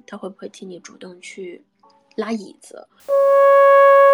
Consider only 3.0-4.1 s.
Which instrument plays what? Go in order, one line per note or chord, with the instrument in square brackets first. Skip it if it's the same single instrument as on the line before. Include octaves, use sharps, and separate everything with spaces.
[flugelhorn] C#5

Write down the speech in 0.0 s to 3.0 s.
他会不会替你主动去拉椅子？